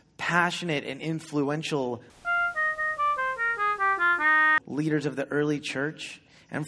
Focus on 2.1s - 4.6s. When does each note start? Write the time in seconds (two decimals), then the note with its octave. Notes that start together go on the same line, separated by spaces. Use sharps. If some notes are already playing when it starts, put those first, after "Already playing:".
2.26 F5
2.56 D#5
2.78 D#5
2.98 D5
3.18 C5
3.38 A#4
3.58 G#4
3.79 G4
3.99 F4
4.20 D#4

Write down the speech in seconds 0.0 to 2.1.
passionate and influential